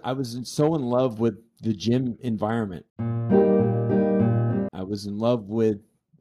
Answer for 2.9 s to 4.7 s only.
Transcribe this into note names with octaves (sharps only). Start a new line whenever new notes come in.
A#2
G3 A#3 D#4 G4
A#2
G3 A#3 D#4 G4
A#2
G3 C4